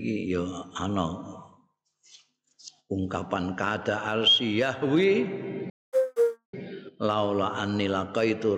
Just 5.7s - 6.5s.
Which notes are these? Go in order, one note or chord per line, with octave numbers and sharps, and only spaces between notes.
C5
A#4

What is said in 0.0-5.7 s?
iki ya ana ungkapan kada arsy yahwi